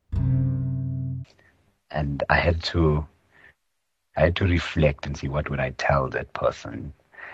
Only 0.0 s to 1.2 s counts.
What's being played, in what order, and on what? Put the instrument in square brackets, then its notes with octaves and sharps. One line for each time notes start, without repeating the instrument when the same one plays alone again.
[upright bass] F#2 C3